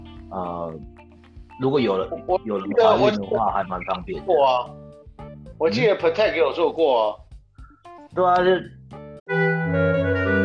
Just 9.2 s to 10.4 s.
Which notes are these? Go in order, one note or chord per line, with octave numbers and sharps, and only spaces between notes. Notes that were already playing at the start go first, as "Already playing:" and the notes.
E3 G4 B4
F#2
A#4 C#5
F#2 C#5
B4
A#4
G3 G4 B4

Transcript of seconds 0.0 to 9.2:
呃，如果有了有人怀孕的话，还蛮方便的。我记得 Protect 也有做过啊。对啊，就是